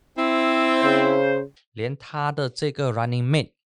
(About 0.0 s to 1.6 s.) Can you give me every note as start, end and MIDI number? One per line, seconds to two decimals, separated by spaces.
0.18 1.15 60
0.18 1.15 64
0.82 1.38 49
0.82 1.38 72